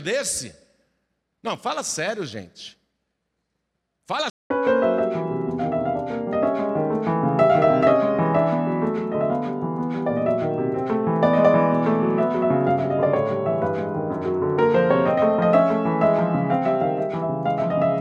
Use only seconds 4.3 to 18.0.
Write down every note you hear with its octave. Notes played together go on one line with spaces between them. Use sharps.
C#4 B4
A#3 C5
F#3 E5
G3 E5
E3
C3
E2
D#3 F5
E5
C3
F5
D4
A#3
G3
D#5
C#4 E5
G#3
D#3
A3
E3
C#3
G3 E5
F5
D#3
E5
C3
E5
C#4 D#5
G#3
E3
D4 E5
B3
F#3
A3
F#3
D3 D#5
E5
B3 F5
G3
E3
B3
G3
A#2 D5
D#5
F#3 E5
D#3
C3
C4
A3
E3
B3 D5
G#3 D#5
D5
E3
B2
A3
F#3
B3 E5
F#3
E5
C#3
G2 F5
E5
G3
D#5
D3 D5
A2 C#5
G3
E3 E5
G2 B4
G#3
D#3
F#2
F#3
D3
A#3 A#4
F3 C5
C3 C#5
C4 D#5
D#5
A3
F3 D#5
C#4 E5
A3
E3
G#3 E5
F3
C#3
C4 F5
G3 E5
D#3 F5
G3 E5
E3
E5
C#3
G#3 F5
E5
F3
D#5
C#3 E5